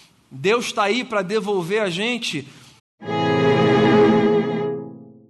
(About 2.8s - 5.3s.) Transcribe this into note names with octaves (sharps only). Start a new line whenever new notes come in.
A2 C3 E3 A#3 G#4